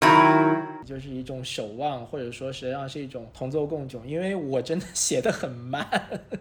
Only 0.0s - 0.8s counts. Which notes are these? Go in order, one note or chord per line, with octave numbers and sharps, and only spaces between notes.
D#3 F#3 E4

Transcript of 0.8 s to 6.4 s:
就是一种守望，或者说实际上是一种同舟共窘。因为我真的写的很慢，